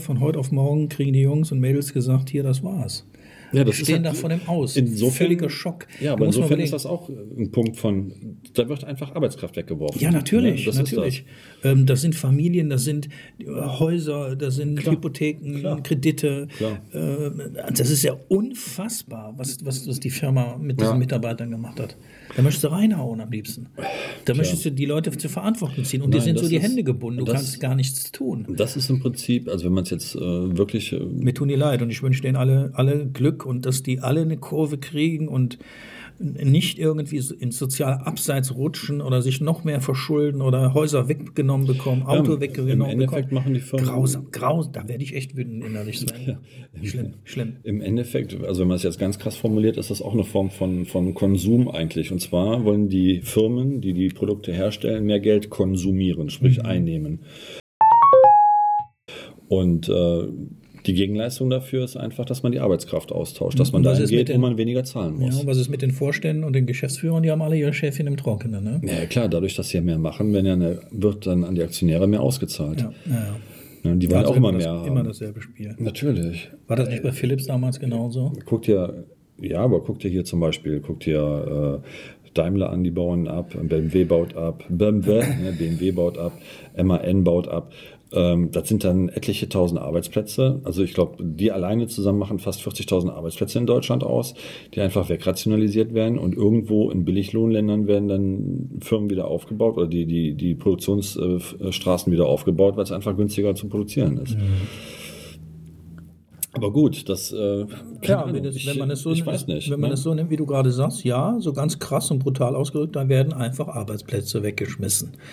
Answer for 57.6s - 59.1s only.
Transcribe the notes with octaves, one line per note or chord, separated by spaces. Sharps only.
A5
A#5
C#6
C5
G#5